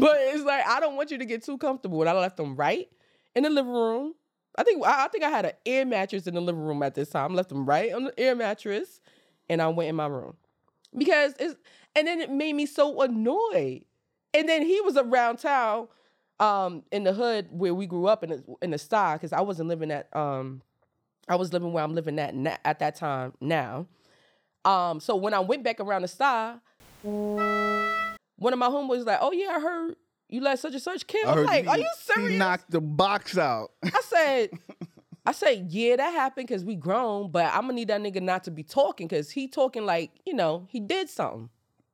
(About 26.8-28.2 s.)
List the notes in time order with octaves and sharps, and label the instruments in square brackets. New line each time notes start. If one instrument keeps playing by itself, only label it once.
[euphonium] G#3
[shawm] E5